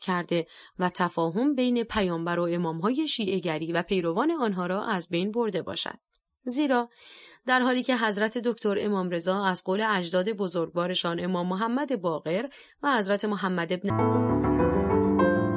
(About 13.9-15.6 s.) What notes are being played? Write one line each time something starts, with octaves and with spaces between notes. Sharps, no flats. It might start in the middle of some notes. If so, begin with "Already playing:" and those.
Already playing: A2
B3 A4
B3
D2
D2
F2 B4
G3
G2 A4
G2
F3 C5
A2